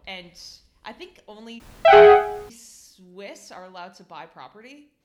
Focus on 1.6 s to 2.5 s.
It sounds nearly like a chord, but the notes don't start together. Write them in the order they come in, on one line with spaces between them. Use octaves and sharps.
E5 G5 F#5 G#4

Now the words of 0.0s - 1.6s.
and I think only